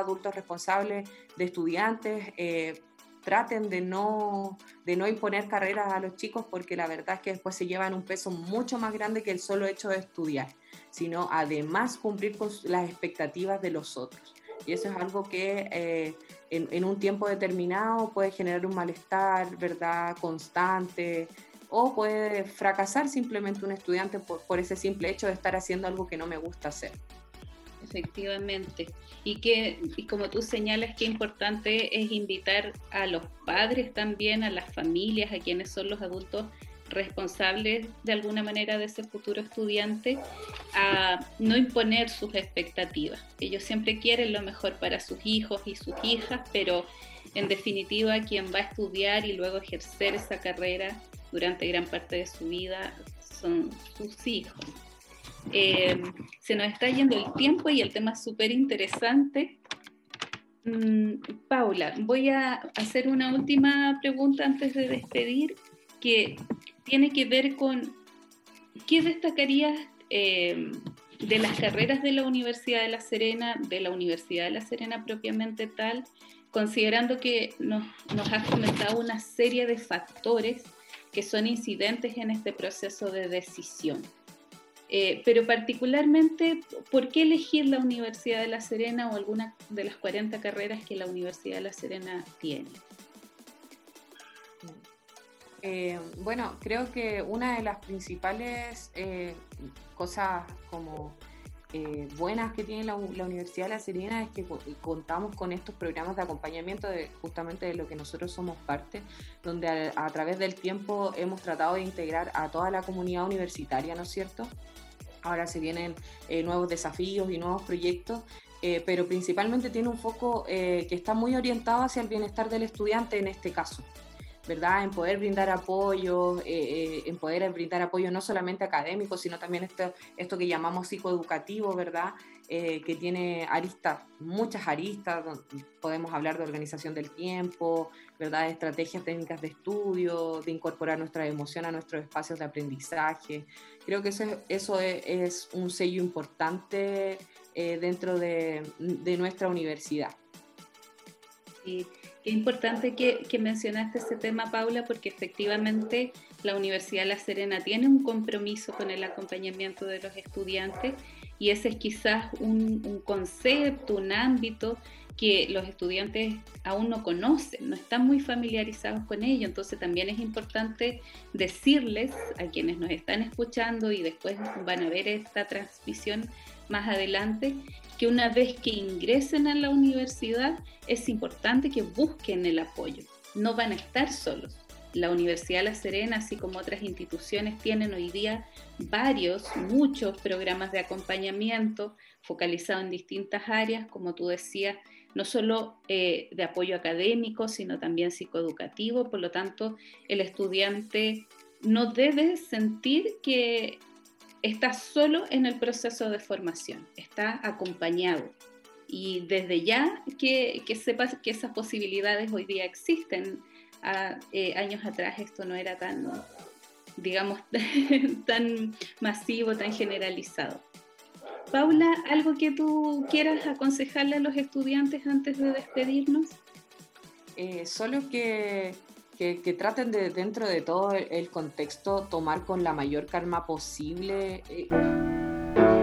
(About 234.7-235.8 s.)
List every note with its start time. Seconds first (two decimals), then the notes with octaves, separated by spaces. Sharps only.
234.71 E3 B3 D4
235.56 A2 F#3 A3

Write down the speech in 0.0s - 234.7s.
Adultos responsables de estudiantes, eh, traten de no, de no imponer carreras a los chicos porque la verdad es que después se llevan un peso mucho más grande que el solo hecho de estudiar, sino además cumplir con las expectativas de los otros. Y eso es algo que eh, en, un tiempo determinado puede generar un malestar, ¿verdad? Constante, o puede fracasar simplemente un estudiante por, ese simple hecho de estar haciendo algo que no me gusta hacer. Efectivamente. Y que, y como tú señalas, qué importante es invitar a los padres también, a las familias, a quienes son los adultos responsables de alguna manera de ese futuro estudiante, a no imponer sus expectativas. Ellos siempre quieren lo mejor para sus hijos y sus hijas, pero en definitiva quien va a estudiar y luego ejercer esa carrera durante gran parte de su vida son sus hijos. Eh, se nos está yendo el tiempo y el tema es súper interesante. Mm, Paula, voy a hacer una última pregunta antes de despedir, que tiene que ver con qué destacarías eh, de las carreras de la Universidad de La Serena, de la Universidad de La Serena propiamente tal, considerando que nos, nos has comentado una serie de factores que son incidentes en este proceso de decisión. Eh, pero particularmente, ¿por qué elegir la Universidad de La Serena o alguna de las 40 carreras que la Universidad de La Serena tiene? Eh, bueno, creo que una de las principales eh, cosas como buenas que tiene la, Universidad de La Serena es que contamos con estos programas de acompañamiento de justamente de lo que nosotros somos parte, donde a, a través del tiempo hemos tratado de integrar a toda la comunidad universitaria, ¿no es cierto? Ahora se vienen eh, nuevos desafíos y nuevos proyectos, eh, pero principalmente tiene un foco eh, que está muy orientado hacia el bienestar del estudiante en este caso. ¿verdad? En poder brindar apoyo, en poder brindar apoyo no solamente académico, sino también esto, esto que llamamos psicoeducativo, ¿verdad? Que tiene aristas, muchas aristas, podemos hablar de organización del tiempo, ¿verdad? estrategias técnicas de estudio, de incorporar nuestra emoción a nuestros espacios de aprendizaje, Creo que eso, eso es, un sello importante eh, dentro de, nuestra universidad. Y qué importante que, que, mencionaste ese tema, Paula, porque efectivamente la Universidad de La Serena tiene un compromiso con el acompañamiento de los estudiantes y ese es quizás un, concepto, un ámbito que los estudiantes aún no conocen, no están muy familiarizados con ello, entonces también es importante decirles a quienes nos están escuchando y después van a ver esta transmisión más adelante, que una vez que ingresen a la universidad es importante que busquen el apoyo, no van a estar solos. La Universidad La Serena, así como otras instituciones, tienen hoy día varios, muchos programas de acompañamiento focalizados en distintas áreas, como tú decías, no solo eh, de apoyo académico, sino también psicoeducativo. Por lo tanto, el estudiante no debe sentir que está solo en el proceso de formación, está acompañado. Y desde ya que, que sepas que esas posibilidades hoy día existen. A, eh, años atrás esto no era tan, digamos, tan masivo, tan generalizado. Paula, ¿algo que tú quieras aconsejarle a los estudiantes antes de despedirnos? Eh, solo que, que, traten de, dentro de todo el contexto, tomar con la mayor calma posible eh,